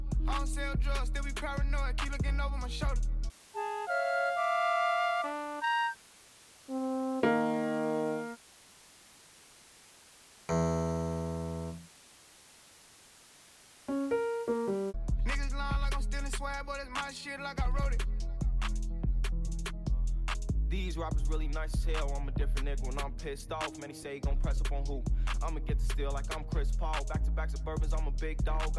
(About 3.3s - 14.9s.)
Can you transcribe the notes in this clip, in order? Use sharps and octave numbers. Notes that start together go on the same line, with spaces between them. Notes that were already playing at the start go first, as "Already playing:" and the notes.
G#4 A5
C#5 E5 F5 F6
E5 D6
D4
A#5 G6
C4
D#3 A#3
E2
C#4
A#4
A#3
G3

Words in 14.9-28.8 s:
Niggas lying like I'm stealing swag, but it's my shit like I wrote it. These rappers really nice as hell. I'm a different nigga when I'm pissed off. Many say he gon' press up on who? I'ma get the steal like I'm Chris Paul. Back to back suburbans, I'm a big dog.